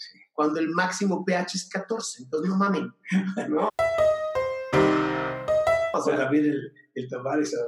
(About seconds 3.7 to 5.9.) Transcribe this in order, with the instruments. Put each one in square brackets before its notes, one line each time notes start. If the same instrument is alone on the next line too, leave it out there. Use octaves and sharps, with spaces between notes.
[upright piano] E5
D#5
C5
C2 C3 D#3 G3 C4 C5
D#5
E5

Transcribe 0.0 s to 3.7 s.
cuando el máximo pH es 14. Entonces, no mamen. ¿no?